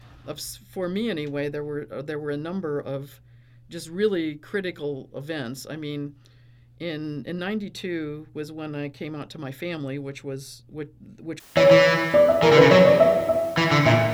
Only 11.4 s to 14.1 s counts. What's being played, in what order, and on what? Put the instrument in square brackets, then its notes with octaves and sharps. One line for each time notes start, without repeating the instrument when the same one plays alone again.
[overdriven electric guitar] E3 [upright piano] C#5
[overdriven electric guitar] E3
[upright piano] D5
E5
[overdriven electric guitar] E3 [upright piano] A#4
[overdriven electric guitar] D3
[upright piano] B4
[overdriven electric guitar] C#3
[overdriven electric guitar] F#3 [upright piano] C#5
[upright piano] D5
E5
E5
[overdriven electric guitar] E3
D3
[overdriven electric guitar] A#2 [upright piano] E5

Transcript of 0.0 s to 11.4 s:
of for me anyway there were uh, there were a number of just really critical events. I mean in in 92 was when i came out to my family which was which, which